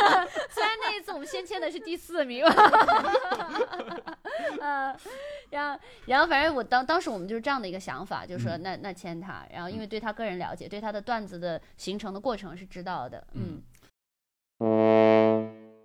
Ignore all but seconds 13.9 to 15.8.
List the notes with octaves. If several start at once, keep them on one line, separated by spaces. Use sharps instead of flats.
A2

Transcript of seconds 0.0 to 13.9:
虽然那一次我们先签的是第四名，嗯，然后然后反正我当当时我们就是这样的一个想法，就是说嗯那那签他，然后因为对他个人了解，对他的段子的形成的过程是知道的，嗯